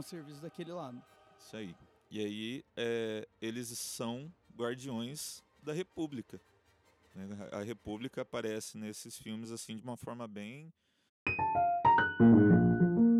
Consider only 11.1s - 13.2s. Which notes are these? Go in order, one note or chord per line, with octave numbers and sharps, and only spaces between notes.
D#7
A5
F5
A#5
F#6
A#2
G#2
A#1
F3
A#3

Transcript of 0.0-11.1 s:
a serviço daquele lado. Isso aí. E aí, é, eles são guardiões da República. né? A a República aparece nesses filmes assim de uma forma bem